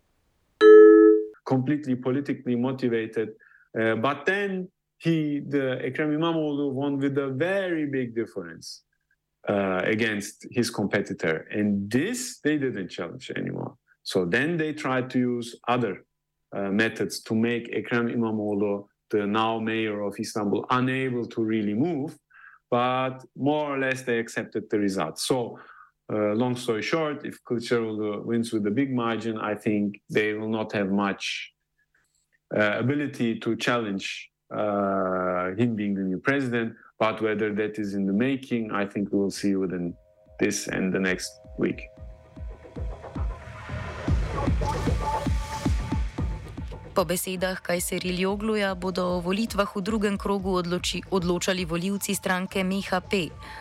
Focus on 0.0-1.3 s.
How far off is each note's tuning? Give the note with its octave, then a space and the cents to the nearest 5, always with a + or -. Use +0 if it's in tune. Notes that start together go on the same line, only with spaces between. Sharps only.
E4 -20 A4 -45